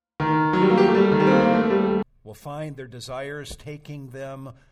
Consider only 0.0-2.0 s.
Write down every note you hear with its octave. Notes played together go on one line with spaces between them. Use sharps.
D#3
F#3
G3
A#3
G4
A3
G3
D#3
G3
C4
A#3
A#3
A3
A3
G3
G3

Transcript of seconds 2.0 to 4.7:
will find their desires taking them